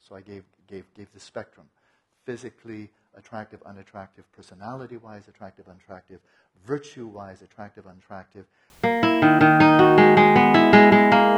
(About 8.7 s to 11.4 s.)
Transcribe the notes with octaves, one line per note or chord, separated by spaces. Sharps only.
A#3
E4
D#3
D#3
D#4
F#4
G#3
G#3
B3
E4
G#3
G#3
A#3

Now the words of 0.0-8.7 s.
So I gave, gave, gave the spectrum. Physically attractive, unattractive, personality wise, attractive, unattractive, virtue wise, attractive, unattractive,